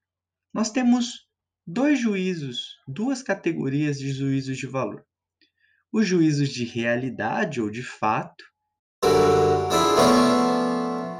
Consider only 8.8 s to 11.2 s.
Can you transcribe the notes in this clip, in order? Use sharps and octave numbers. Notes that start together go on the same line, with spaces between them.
F#2 D3 F#3 G3
F3 D4 E4 G#4
F3 A3 B3 C#4 C#5 D5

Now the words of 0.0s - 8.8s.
Nós temos dois juízos, duas categorias de juízos de valor. Os juízos de realidade ou de fato.